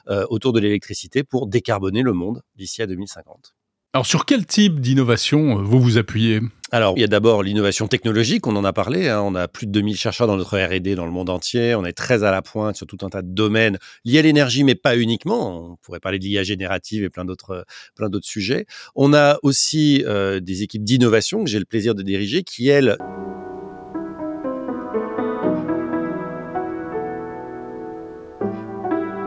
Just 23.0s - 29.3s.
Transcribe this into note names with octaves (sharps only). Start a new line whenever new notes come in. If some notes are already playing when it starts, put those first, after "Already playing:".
Already playing: F#2 D#3 G3 F#4
E4
D#4
C4
B3
A3
B3
E2 B2 F#3 D#4
E4
E4
F#4
A4
A2 G3 G4
F#4
E4